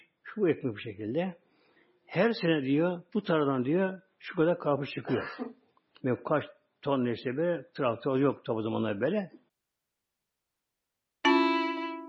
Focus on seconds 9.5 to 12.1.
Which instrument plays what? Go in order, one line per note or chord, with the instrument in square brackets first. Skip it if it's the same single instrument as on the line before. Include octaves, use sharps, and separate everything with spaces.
[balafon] C#4 F4 A5 [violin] E4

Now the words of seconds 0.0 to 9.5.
Şu ekmiş bu şekilde. Her sene diyor bu tarladan diyor şu kadar karpuz çıkıyor. Ve kaç ton neyse be traktör yok tabi zamanlar böyle.